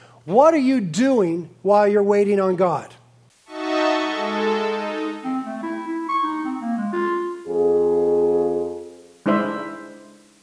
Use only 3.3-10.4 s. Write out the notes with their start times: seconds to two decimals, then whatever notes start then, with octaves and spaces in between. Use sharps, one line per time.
3.45 D#4 F#4 D#5 E5 A5 C#6
4.02 G#3 A4
4.66 D#4
5.24 C4
5.45 A3
5.63 E4
5.88 E4
6.09 C#6
6.23 D#4
6.45 C4
6.61 A#3
6.77 G#3
6.93 F4
7.48 F2 G#4
9.26 G#3 D4 E4 C5 E5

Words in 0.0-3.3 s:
what are you doing while you're waiting on God?